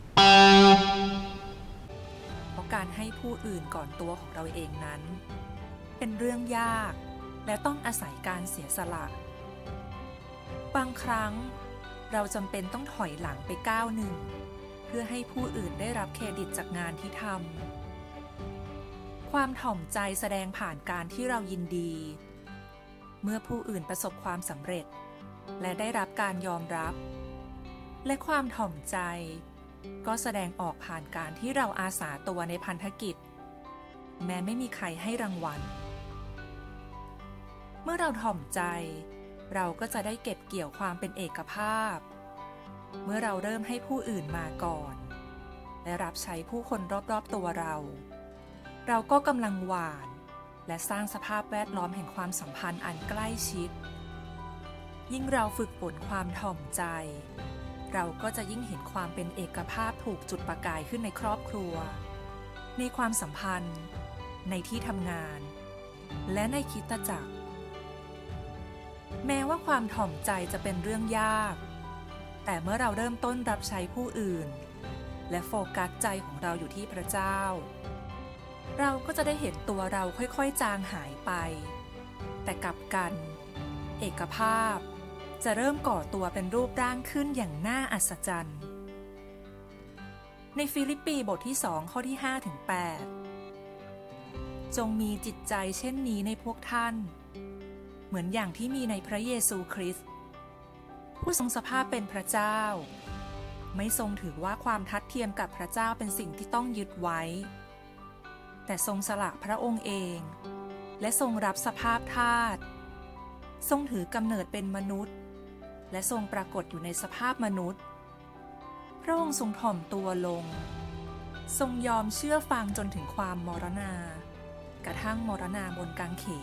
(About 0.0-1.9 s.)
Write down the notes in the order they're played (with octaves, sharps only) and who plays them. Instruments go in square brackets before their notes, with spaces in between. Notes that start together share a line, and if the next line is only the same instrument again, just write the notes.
[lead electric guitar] G3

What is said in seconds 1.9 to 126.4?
เพราะการให้ผู้อื่นก่อนตัวของเราเองนั้นเป็นเรื่องยากและต้องอาศัยการเสียสละบางครั้งเราจำเป็นต้องถอยหลังไปก้าวหนึ่งพื่อให้ผู้อื่นได้รับเครดิตจากงานที่ทำ ความถ่อมใจแสดงผ่านการที่เรายินดีเมื่อผู้อื่นประสบความสำเร็จและได้รับการยอมรับและความถ่อมใจก็แสดงออกผ่านการที่เราอาสาตัวในพันธกิจแม้ไม่มีใครให้รางวัลเมื่อเราถ่อมใจเราก็จะได้เก็บเกี่ยวความเป็นเอกภาพเมื่อเราเริ่มให้ผู้อื่นมาก่อนและรับใช้ผู้คนรอบๆตัวเราเราก็กำลังหวานและสร้างสภาพแวดล้อมแห่งความสัมพันธ์อันใกล้ชิดยิ่งเราฝึกฝนความถ่อมใจเราก็จะยิ่งเห็นความเป็นเอกภาพถูกจุดประกายขึ้นในครอบครัวในความสัมพันธ์ในที่ทำงานและในคิดตจักรแม้ว่าความถ่อมใจจะเป็นเรื่องยากแต่เมื่อเราเริ่มต้นรับใช้ผู้อื่นและโฟกัสใจของเราอยู่ที่พระเจ้าเราก็จะได้เห็นตัวเราค่อยๆ จางหายไปแต่กลับกันเอกภาพจะเริ่มก่อตัวเป็นรูปร่างขึ้นอย่างน่าอัศจรรย์ ในฟิลิปปีบทที่สองข้อที่5ถึง 8จงมีจิตใจเช่นนี้ในพวกท่าน เหมือนอย่างที่มีในพระเยซูคริสต์ผู้ทรงสภาพเป็นพระเจ้าไม่ทรงถือว่าความทัดเทียมกับพระเจ้าเป็นสิ่งที่ต้องยึดไว้แต่ทรงสละพระองค์เองและทรงรับสภาพทาสทรงถือกำเนิดเป็นมนุษย์และทรงปรากฏอยู่ในสภาพมนุษย์พระองค์ทรงถ่อมตัวลงทรงยอมเชื่อฟังจนถึงความมรณากระทั่งมรณาบนกางเข